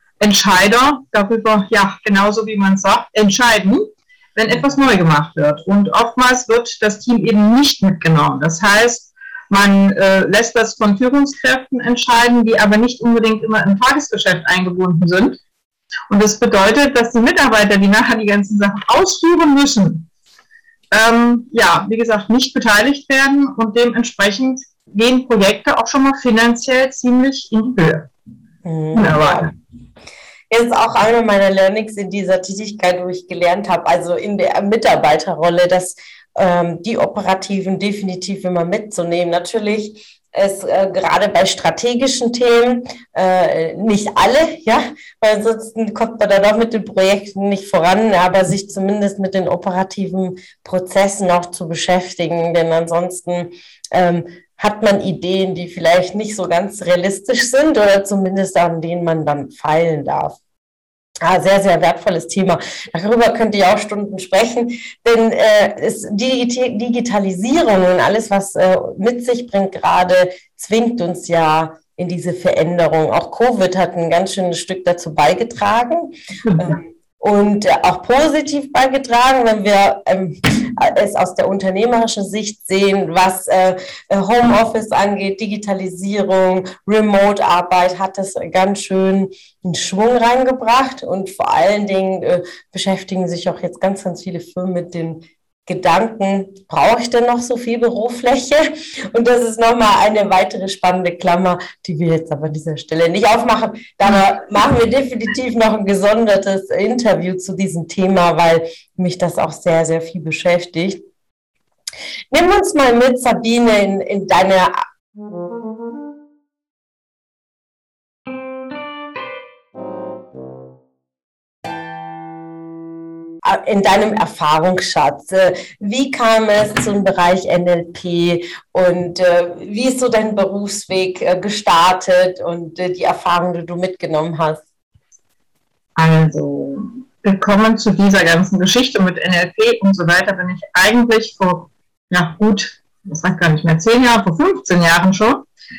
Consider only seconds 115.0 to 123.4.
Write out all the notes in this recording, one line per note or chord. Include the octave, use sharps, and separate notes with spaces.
G#3
F3
A#3
A3
A#3
D4
C4
D4 D5
B4 C5 D5 G#5 C6
A2 F#3 G3 C4 D#4
C2
E3 G5 A5